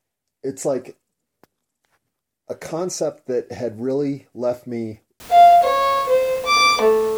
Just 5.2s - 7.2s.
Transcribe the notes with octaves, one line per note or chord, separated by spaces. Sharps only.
F5
C#5
C5
D6
A3